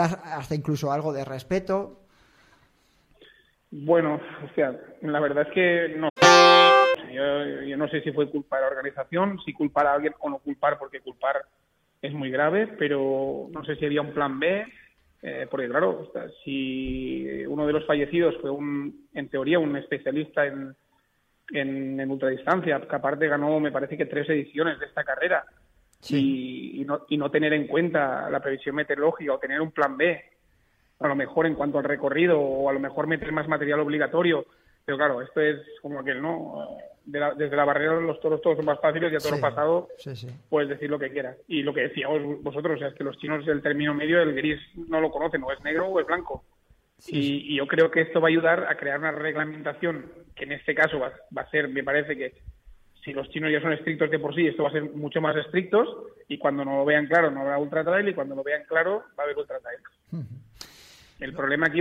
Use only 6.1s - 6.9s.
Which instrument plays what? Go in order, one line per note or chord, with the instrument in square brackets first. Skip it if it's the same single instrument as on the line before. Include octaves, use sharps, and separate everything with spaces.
[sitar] F3 [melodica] G4 [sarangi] C5